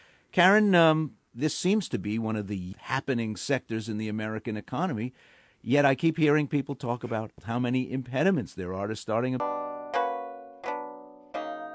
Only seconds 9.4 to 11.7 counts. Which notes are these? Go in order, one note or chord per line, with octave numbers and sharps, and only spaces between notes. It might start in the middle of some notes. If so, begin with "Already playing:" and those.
Already playing: B2 G3 B3 D4
A#3 C#4 F#4 B4
F#3 B3 D4
C#3 F#3 A#3 D#4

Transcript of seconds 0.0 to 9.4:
Karen, um, this seems to be one of the happening sectors in the American economy. Yet I keep hearing people talk about how many impediments there are to starting a